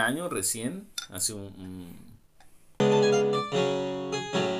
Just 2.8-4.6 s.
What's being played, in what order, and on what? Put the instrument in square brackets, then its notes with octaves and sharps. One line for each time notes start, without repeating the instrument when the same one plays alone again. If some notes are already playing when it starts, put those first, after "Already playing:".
Already playing: [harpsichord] C#3 G#3 B3 D4
A5
G#5
F5
D5
C#3 F#3 C#4
G#4
A2 F#3 C#4